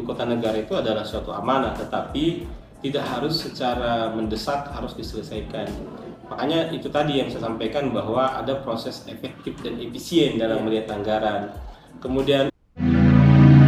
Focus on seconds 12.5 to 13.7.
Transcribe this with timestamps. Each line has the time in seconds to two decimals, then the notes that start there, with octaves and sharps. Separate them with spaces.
12.75 E2 C#3 G3 B3
13.14 D#4